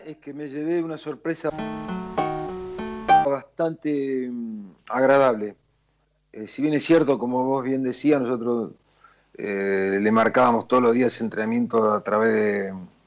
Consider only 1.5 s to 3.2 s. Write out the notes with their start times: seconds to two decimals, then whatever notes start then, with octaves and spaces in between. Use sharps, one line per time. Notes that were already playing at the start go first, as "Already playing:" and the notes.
Already playing: D#3
1.58 A3
1.88 F#3
2.18 D#3 F#4 F#5
2.48 F#3
2.78 A3
3.08 D#3 G4 G5